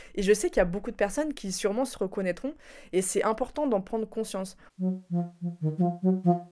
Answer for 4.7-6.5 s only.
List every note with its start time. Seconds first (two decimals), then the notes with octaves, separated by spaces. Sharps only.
4.79 F#3
5.10 F3
5.41 F3
5.61 D#3
5.78 F#3
5.81 F3
6.02 F#3
6.24 F3